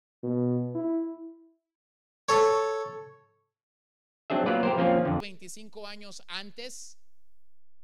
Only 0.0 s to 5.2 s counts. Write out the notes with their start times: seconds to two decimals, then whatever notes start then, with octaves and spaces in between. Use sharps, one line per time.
0.23 B2
0.75 E4
2.29 A4 C#5
4.30 F#3 C4 D4 G#4 E5
4.46 F#3 A#3 B3 F4 B4 D5
4.63 G4 A#4 C5
4.78 F3 A#3 C4 C#4 F4
5.05 F2 D3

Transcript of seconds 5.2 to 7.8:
25 años antes